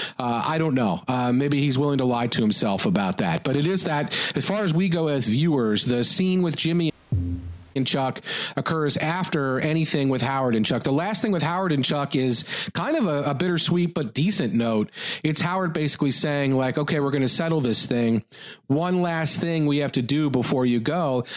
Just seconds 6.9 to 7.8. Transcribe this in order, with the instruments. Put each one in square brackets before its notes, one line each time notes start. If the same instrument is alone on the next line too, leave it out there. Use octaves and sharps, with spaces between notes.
[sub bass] F2